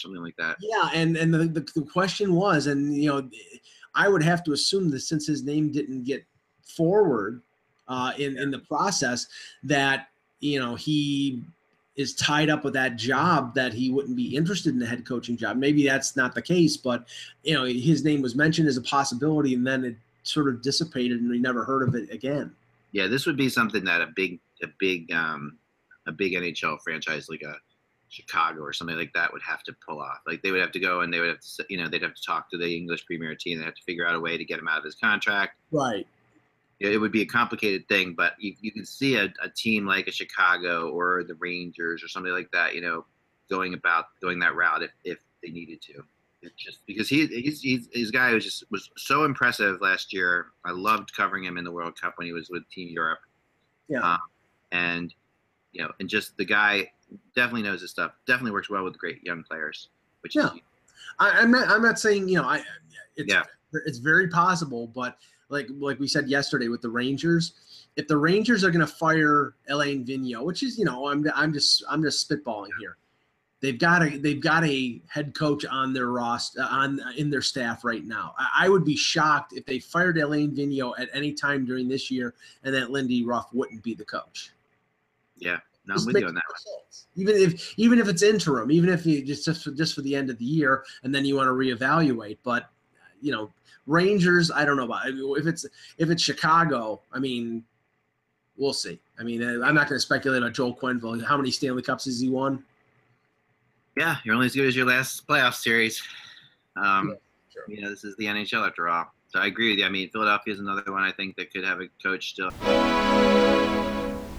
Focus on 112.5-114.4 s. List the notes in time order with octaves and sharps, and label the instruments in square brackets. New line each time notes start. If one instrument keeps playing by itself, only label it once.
[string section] G#3 B3 C#4 E4 B4 C#5